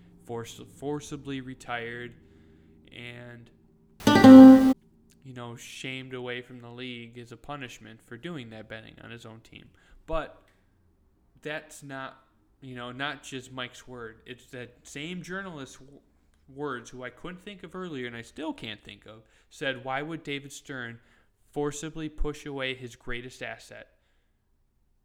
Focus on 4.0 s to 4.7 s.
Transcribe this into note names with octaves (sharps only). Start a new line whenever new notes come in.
D4
G4
C4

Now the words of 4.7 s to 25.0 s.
you know shamed away from the league as a punishment for doing that betting on his own team but that's not you know not just mike's word it's that same journalist words who i couldn't think of earlier and i still can't think of said why would david stern forcibly push away his greatest asset